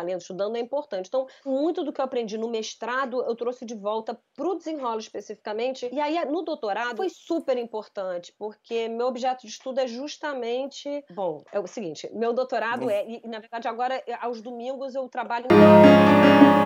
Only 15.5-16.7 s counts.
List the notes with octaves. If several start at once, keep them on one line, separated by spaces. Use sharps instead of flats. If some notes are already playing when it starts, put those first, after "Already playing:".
Already playing: G#2 F3 G#3 F4
D#4
C#4
D4
C#4
C#4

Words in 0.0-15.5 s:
lendo, estudando, é importante. Então, muito do que eu aprendi no mestrado, eu trouxe de volta para o desenrolo especificamente. E aí, no doutorado, foi super importante, porque meu objeto de estudo é justamente. Bom, é o seguinte: meu doutorado é, e na verdade agora, aos domingos, eu trabalho